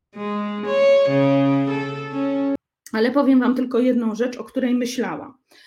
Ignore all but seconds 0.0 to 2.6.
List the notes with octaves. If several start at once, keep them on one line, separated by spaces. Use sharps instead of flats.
G#3
C#5
C#3
A4
C#4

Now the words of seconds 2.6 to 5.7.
Ale powiem Wam tylko jedną rzecz, o której myślałam.